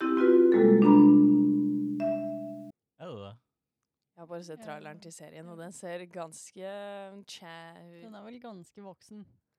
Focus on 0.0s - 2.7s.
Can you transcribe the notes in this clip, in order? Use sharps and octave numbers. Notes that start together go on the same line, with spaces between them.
C4 E4 G4
C4 F4 F#4 B4
C3 G3 G#3 A#3 A4
D4 B4 A#5 B5
E5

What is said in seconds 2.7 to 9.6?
er det det? Jeg har bare sett Ja. traileren til serien, og den ser ganske cha Den er vel ganske voksen.